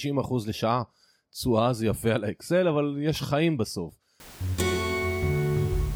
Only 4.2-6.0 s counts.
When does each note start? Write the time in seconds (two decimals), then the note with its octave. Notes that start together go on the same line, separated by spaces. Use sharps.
4.41 F#2
4.58 F2 A3 F#4
5.22 F2 D3
5.56 A2
5.72 G1 D2